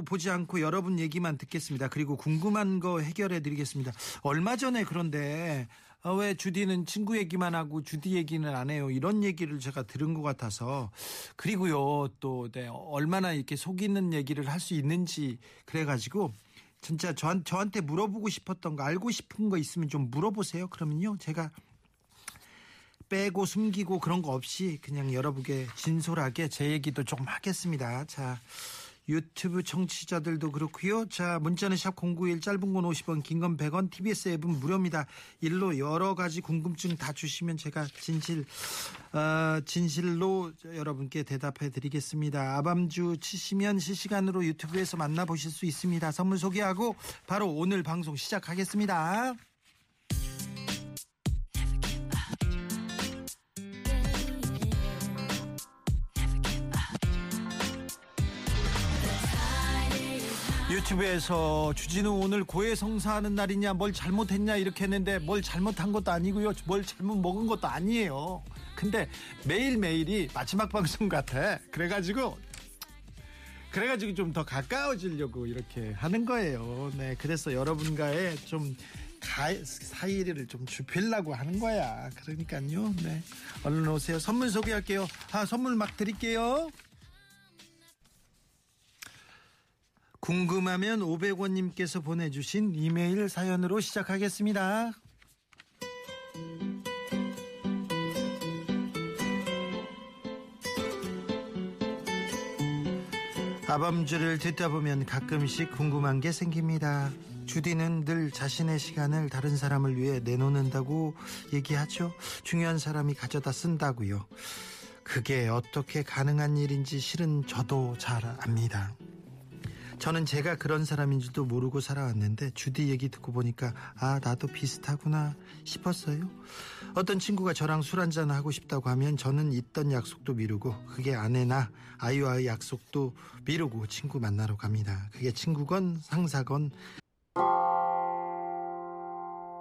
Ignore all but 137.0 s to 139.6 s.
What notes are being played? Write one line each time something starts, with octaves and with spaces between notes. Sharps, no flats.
F3 F4 G4 C#6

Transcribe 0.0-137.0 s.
보지 않고 여러분 얘기만 듣겠습니다. 그리고 궁금한 거 해결해 드리겠습니다. 얼마 전에 그런데 어, 왜 주디는 친구 얘기만 하고 주디 얘기는 안 해요. 이런 얘기를 제가 들은 것 같아서 그리고요 또 네, 얼마나 이렇게 속 있는 얘기를 할수 있는지 그래가지고 진짜 저, 저한테 물어보고 싶었던 거 알고 싶은 거 있으면 좀 물어보세요. 그러면요 제가 빼고 숨기고 그런 거 없이 그냥 여러분께 진솔하게 제 얘기도 조금 하겠습니다. 자. 유튜브 청취자들도 그렇고요. 자, 문자는 샵091 짧은 건 50원, 긴건 100원, TBS 앱은 무료입니다. 일로 여러 가지 궁금증 다 주시면 제가 진실 어, 진실로 여러분께 대답해 드리겠습니다. 아밤주 치시면 실시간으로 유튜브에서 만나 보실 수 있습니다. 선물 소개하고 바로 오늘 방송 시작하겠습니다. 유튜브에서 주진우 오늘 고해성사하는 날이냐 뭘 잘못했냐 이렇게 했는데 뭘 잘못한 것도 아니고요. 뭘 잘못 먹은 것도 아니에요. 근데 매일매일이 마지막 방송 같아. 그래가지고 그래가지고 좀더 가까워지려고 이렇게 하는 거예요. 네 그래서 여러분과의 좀 가, 사이를 좀 좁히려고 하는 거야. 그러니까요. 네. 얼른 오세요. 선물 소개할게요. 아 선물 막 드릴게요 궁금하면 500원님께서 보내주신 이메일 사연으로 시작하겠습니다. 아밤주를 듣다 보면 가끔씩 궁금한 게 생깁니다. 주디는 늘 자신의 시간을 다른 사람을 위해 내놓는다고 얘기하죠. 중요한 사람이 가져다 쓴다고요. 그게 어떻게 가능한 일인지 실은 저도 잘 압니다. 저는 제가 그런 사람인지도 모르고 살아왔는데 주디 얘기 듣고 보니까 아 나도 비슷하구나 싶었어요. 어떤 친구가 저랑 술 한잔 하고 싶다고 하면 저는 있던 약속도 미루고 그게 아내나 아이와의 약속도 미루고 친구 만나러 갑니다. 그게 친구건 상사건